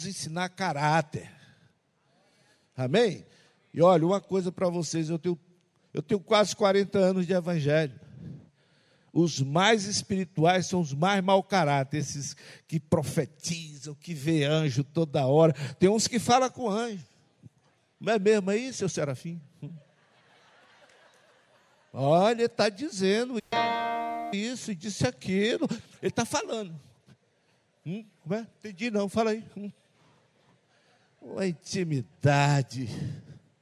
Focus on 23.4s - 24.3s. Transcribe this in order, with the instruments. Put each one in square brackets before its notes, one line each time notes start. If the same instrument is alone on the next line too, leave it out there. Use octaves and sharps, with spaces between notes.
[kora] A#3 D#4